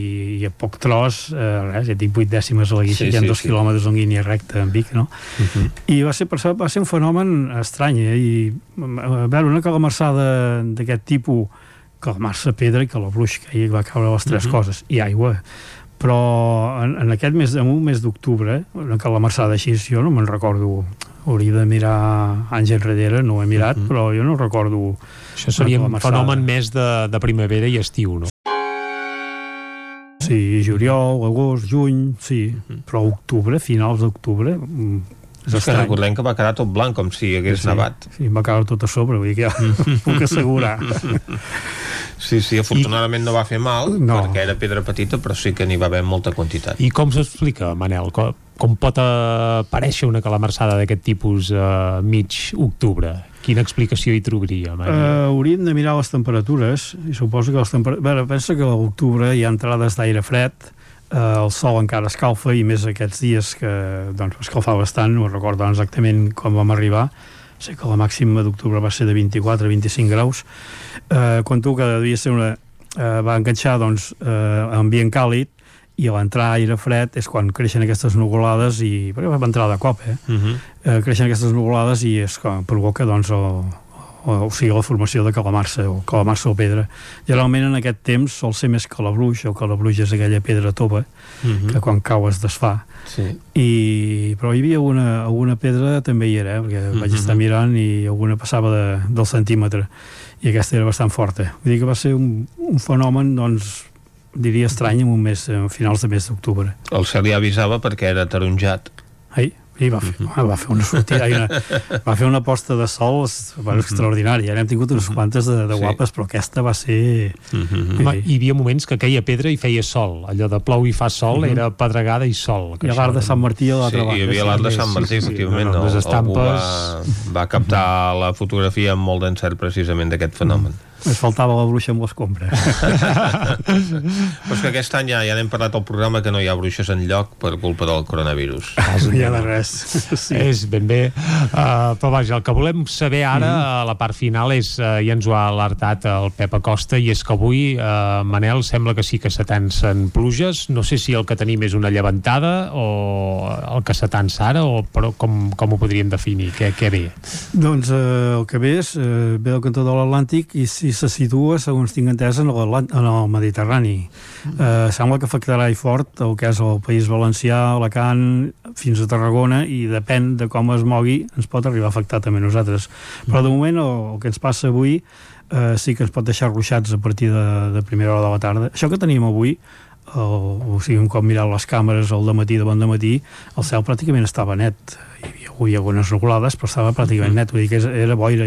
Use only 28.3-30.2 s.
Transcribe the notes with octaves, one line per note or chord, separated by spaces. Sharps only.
C#4 G#4 F#5 G5 C6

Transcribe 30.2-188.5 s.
Sí, juliol, agost, juny, sí, però octubre, finals d'octubre, mm, és És que estrany. recordem que va quedar tot blanc, com si hagués Sí, nevat. Sí, va caure tot a sobre, vull dir que ja puc assegurar. Sí, sí, afortunadament no va fer mal, No. perquè era pedra petita, però sí que n'hi va haver molta quantitat. I com s'explica, Manel? Com, com pot aparèixer una calamarsada d'aquest tipus a mig octubre? Quina explicació hi trobaria, Manel? Uh, hauríem de mirar les temperatures i suposo que les temperatures... veure, pensa que a l'octubre hi ha entrades d'aire fred uh, el sol encara escalfa i més aquests dies que doncs, va escalfar bastant no recordo exactament com vam arribar sé que la màxima d'octubre va ser de 24-25 graus uh, quan tu que devia ser una uh, va enganxar doncs, uh, ambient càlid i a l'entrar aire fred és quan creixen aquestes nuvolades i perquè va entrar de cop eh? Uh -huh. eh, creixen aquestes nuvolades i és que provoca doncs el, o, o sigui la formació de calamarsa o calamarsa o pedra generalment en aquest temps sol ser més calabruix o calabruix és aquella pedra tova Mhm. que quan cau es desfà Sí. i, però hi havia alguna, alguna pedra també hi era, eh? perquè vaig Mhm. estar mirant i alguna passava de, del centímetre i aquesta era bastant forta vull dir que va ser un, un fenomen doncs diria estrany en un mes, a finals de mes d'octubre El cel ja avisava perquè era taronjat. Ai, i va fer, va fer una sortida i una, va fer una posta de sol es- bueno, extraordinària, n'hem tingut unes quantes de, de Sí. guapes, però aquesta va ser Home, hi havia moments que caia pedra i feia sol. Allò de plou i fa sol Mhm. era pedregada i sol. que i l'art de Sant Martí a l'altra Sí, banda hi havia l'art de Sant Martí, sí, sí. efectivament. No, no, les estampes- va, va captar la fotografia amb molt d'encert precisament d'aquest fenomen. Es faltava la bruixa amb les compres Però és que aquest any ja, ja n'hem parlat al programa que no hi ha bruixes en lloc per culpa del coronavirus. no hi ha de res sí. És ben bé. Uh, però vaja, el que volem saber ara, Mhm. a la part final, és, uh, ja ens ho ha alertat el Pep Acosta, i és que avui, uh, Manel, sembla que sí que s'atancen pluges. No sé si el que tenim és una llevantada o el que s'atança ara, o, però com, com ho podríem definir? Què, què ve? doncs eh, el que ve és eh, ve del cantó de l'Atlàntic i si se situa, segons tinc entès en, l'Atlant- en el Mediterrani. Eh, sembla que afectarà i fort el que és el País Valencià, Alacant fins a Tarragona i depèn de com es mogui ens pot arribar a afectar també a nosaltres. Però de moment el, el que ens passa avui eh, sí que ens pot deixar ruixats a partir de, de primera hora de la tarda. Això que tenim avui el, o sigui, un cop mirar les càmeres al matí de bon matí, el cel pràcticament estava net. Hi havia, hi havia algunes nuvolades, però estava pràcticament net, vull dir que era boira